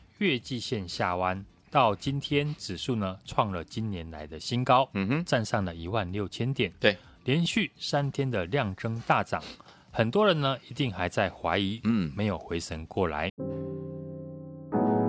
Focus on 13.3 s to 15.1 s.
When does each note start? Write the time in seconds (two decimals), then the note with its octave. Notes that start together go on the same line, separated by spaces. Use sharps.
13.38 F#2 D#3 G3 C4
14.72 A2 F#3 B3 D#4 G#4